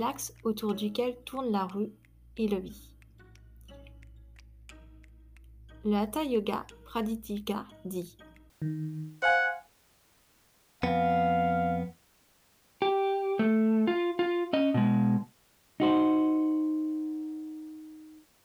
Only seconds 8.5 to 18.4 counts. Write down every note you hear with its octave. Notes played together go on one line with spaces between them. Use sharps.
D#3
C5 F5 F#5 G#5
F2 B3 F5
G4
A3
F4
F4
C#4 D#5
B2 G#3
D#4 F#4 C5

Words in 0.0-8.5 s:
l'axe autour duquel tourne la rue et le vie. Le Hatha Yoga Praditika dit